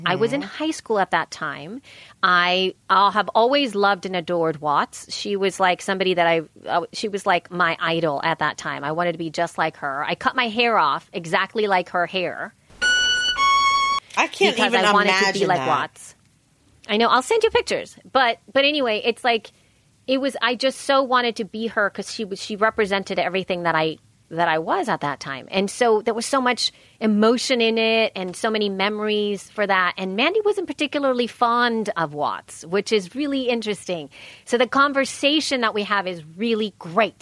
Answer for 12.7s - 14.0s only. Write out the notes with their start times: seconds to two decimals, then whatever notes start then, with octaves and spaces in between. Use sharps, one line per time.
12.82 F#6
13.38 C#6